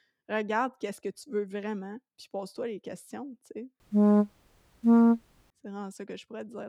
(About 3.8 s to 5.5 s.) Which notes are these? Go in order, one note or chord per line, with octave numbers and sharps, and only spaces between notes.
G#3
A#3